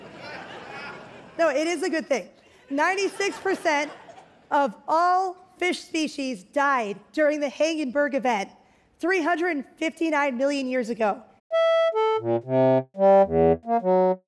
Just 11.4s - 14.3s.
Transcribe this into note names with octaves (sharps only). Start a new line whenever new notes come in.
E5
A4
A#2
C3
G3
E2
A#3
F#3